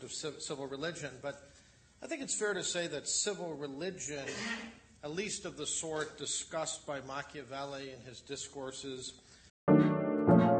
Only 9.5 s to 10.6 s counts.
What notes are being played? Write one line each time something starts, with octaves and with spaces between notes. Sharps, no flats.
D#3 F#3 A3 D4
A#2 F3 A3 C#4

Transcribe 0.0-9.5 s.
of civil religion, but I think it's fair to say that civil religion, at least of the sort discussed by Machiavelli in his discourses